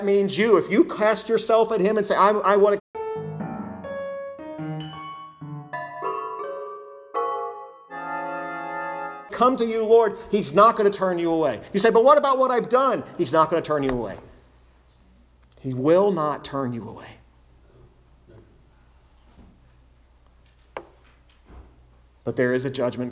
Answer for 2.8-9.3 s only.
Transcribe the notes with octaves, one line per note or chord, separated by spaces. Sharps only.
A4
G#1
A#1
F#2
C#5
D#4
D#3
F#7
C#6
D3
D#5 F5 B5
G4 A4 B4 B5 C#6
G#4 C#5
G#4 A#4 C5 F5 G#5 C#6
E2 F3 C#4 G#4 A5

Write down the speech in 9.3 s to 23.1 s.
to come to you, Lord, He's not going to turn you away. You say, But what about what I've done? He's not going to turn you away. He will not turn you away. but there is a judgment